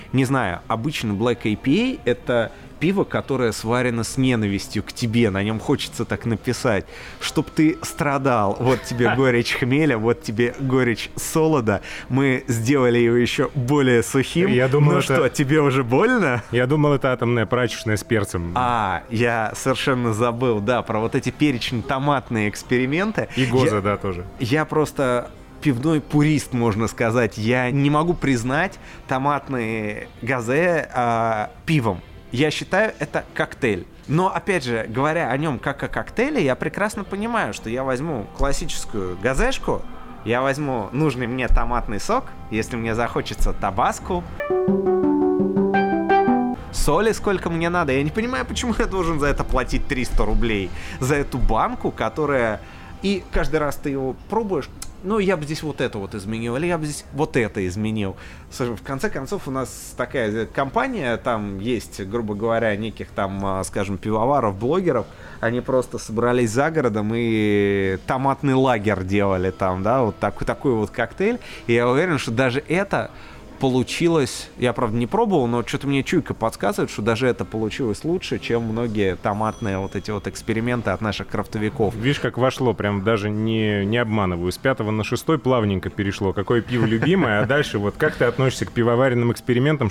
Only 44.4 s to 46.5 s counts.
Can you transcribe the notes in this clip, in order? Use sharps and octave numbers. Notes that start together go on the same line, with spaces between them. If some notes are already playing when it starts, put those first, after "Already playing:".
Already playing: D5
F#4
G3
F#4
D4
F#4
G3
G3
G3 G5
E4
G4 G5
B3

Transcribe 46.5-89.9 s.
соли сколько мне надо. Я не понимаю, почему я должен за это платить 300 рублей. За эту банку, которая... И каждый раз ты его пробуешь, ну, я бы здесь вот это вот изменил, или я бы здесь вот это изменил. В конце концов, у нас такая компания, там есть, грубо говоря, неких там, а, скажем, пивоваров, блогеров, они просто собрались за городом и томатный лагерь делали там, да, вот такой, такой вот коктейль. И я уверен, что даже это получилось, я правда не пробовал, но что-то мне чуйка подсказывает, что даже это получилось лучше, чем многие томатные вот эти вот эксперименты от наших крафтовиков. Видишь, как вошло, прям даже не, не обманываю. С пятого на шестой плавненько перешло. Какое пиво любимое, а дальше вот как ты относишься к пивоваренным экспериментам?